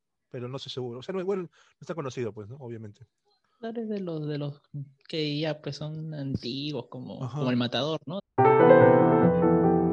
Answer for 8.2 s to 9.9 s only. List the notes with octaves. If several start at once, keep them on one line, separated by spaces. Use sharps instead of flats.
C3 G4
A4
G4
E3 B3 B4
C5
C3 B4
E3 B3
A4
F2 B4
E3 B3 A4
F2 G4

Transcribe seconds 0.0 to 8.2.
pero no sé seguro. O sea, no, igual no está conocido, pues, ¿no? Obviamente. Claro, es de los, de los que ya pues son antiguos, como, como el matador, ¿no?